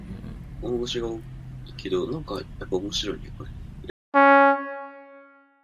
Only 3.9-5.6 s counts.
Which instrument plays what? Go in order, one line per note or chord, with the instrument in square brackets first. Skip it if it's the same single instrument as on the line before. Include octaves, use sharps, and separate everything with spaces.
[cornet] C#4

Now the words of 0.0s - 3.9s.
うんうん大御所が多いけど、なんかやっぱ面白いね、これ。